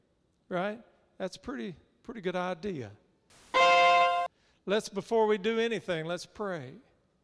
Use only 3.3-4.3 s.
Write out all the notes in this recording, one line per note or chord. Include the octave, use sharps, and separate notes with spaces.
C5 F5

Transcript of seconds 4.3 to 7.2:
Let's before we do anything, let's pray.